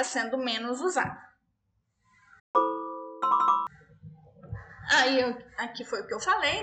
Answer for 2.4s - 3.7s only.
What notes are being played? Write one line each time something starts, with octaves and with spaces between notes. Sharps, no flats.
E4 A4 C5 B5 D6
C6 E6
B5 D6
C6 E6
B5 D6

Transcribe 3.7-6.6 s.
Aí, aqui foi o que eu falei,